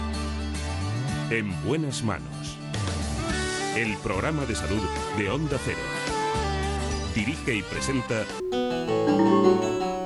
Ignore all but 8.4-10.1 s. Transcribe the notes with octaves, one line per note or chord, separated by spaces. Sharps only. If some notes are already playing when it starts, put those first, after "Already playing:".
Already playing: F#4
B3
E3
A2
G3 D4
E4
A2
G4
F#3 F#4
E4
F#3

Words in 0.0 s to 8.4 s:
En buenas manos. El programa de salud de Onda Cero. Dirige y presenta